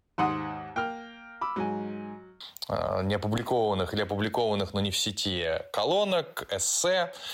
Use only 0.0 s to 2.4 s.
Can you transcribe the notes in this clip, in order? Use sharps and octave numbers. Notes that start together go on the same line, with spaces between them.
D#2 G#2 F#5 C6 D#6
A#3 G5 F6
B5 D6 E6
G#2 F#3 G#5